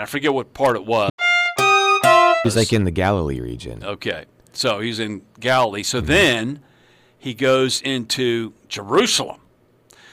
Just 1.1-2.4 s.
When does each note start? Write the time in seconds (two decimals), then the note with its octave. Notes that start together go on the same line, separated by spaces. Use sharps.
1.20 F5
1.58 G4 D#6
2.04 F4 E5